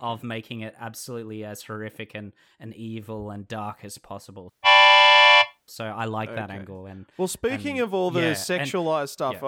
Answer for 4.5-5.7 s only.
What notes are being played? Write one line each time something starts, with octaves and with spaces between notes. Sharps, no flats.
D5 F5 G5 A5 B5 C#6